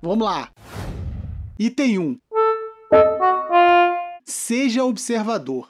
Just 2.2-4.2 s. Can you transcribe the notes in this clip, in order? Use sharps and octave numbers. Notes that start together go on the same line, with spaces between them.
A4
A4 D#5
F#4
F4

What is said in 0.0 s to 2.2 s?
Vamos lá. Item 1.